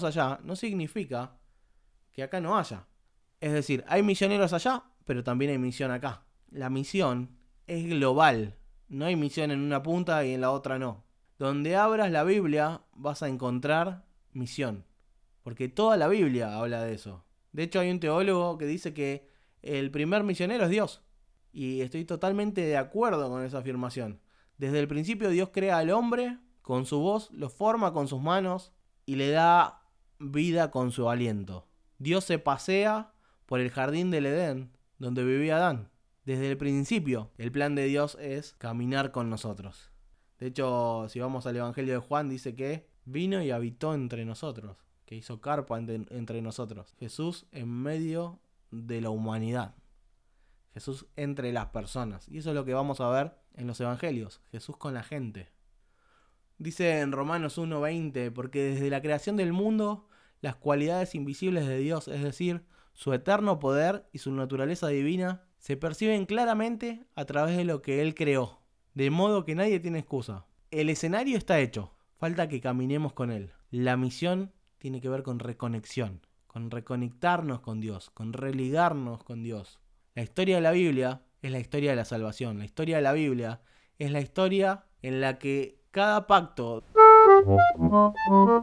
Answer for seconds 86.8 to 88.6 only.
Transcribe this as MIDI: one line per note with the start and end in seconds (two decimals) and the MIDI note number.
86.97 87.26 69
87.26 87.39 67
87.44 87.55 43
87.57 87.69 77
87.76 87.86 40
87.90 88.06 56
88.15 88.27 81
88.28 88.43 55
88.44 88.57 58